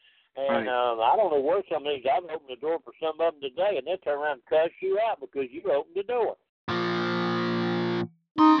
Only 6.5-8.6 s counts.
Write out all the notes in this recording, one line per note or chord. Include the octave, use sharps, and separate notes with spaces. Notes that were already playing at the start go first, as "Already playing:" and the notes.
A#2 F3
C#4 D#4 C6